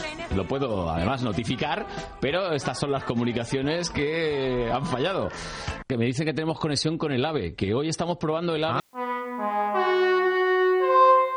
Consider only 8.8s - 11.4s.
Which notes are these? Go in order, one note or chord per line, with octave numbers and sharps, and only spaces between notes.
B3
G#3
F#4
F#4
C5